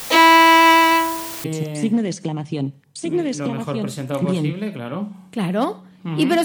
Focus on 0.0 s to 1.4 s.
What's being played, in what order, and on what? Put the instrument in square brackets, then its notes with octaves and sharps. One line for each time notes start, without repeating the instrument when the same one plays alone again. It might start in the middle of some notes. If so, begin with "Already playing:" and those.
[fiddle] E4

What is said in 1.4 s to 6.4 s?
derecho. Signo de exclamación. Signo de lo exclamación. mejor presentado Bien. posible, claro. Claro. Y pero